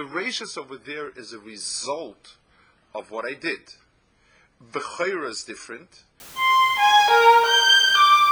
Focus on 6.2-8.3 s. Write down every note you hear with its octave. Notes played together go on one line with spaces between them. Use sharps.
C6
G#5
A#4
G6
D6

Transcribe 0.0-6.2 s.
ratius over there is a result of what I did. Bechayr is different.